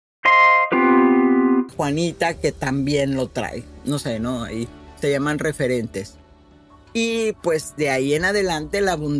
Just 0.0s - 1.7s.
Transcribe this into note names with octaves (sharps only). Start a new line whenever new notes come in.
C5 D#5 F5 C6
B3 C4 F4 G4 B4